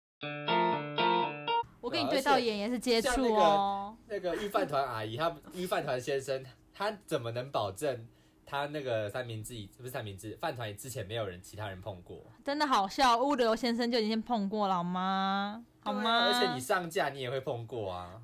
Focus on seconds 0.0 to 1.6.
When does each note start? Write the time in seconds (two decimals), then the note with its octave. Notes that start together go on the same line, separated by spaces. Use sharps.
0.23 D3
0.48 F3 A3 E4 A#4
0.73 D3
0.98 F3 A3 E4 A#4
1.23 D3
1.48 A#4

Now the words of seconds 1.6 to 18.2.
我跟你对到眼也是接触哦。那个御饭团阿姨，她御饭团先生，他怎么能保证他那个三明治不是三明治饭团之前没有人其他人碰过？真的好笑，物流先生就已经先碰过了，好吗？好吗？而且你上架你也会碰过啊。